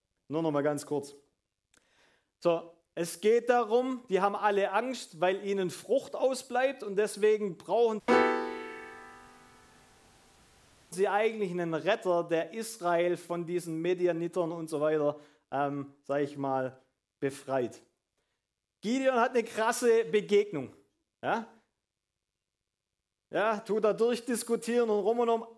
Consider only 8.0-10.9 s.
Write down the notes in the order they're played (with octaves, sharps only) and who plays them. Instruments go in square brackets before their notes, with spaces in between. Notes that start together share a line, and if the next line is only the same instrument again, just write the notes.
[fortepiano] B3 E4 F#4 G4 A4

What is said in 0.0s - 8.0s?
nur noch mal ganz kurz. So, es geht darum, die haben alle Angst, weil ihnen Frucht ausbleibt und deswegen brauchen